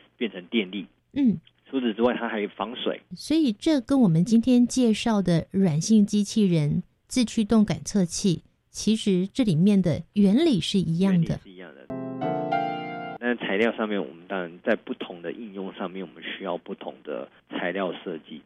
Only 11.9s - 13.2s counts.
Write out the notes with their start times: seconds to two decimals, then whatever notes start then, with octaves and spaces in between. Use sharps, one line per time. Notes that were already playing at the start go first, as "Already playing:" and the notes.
Already playing: C3 F3 G#3 C4 E5
12.21 D3 F3 A#3 E5 F#5
12.52 F5 G5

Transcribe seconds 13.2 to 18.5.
但是材料上面，我们当然在不同的应用上面，我们需要不同的材料设计。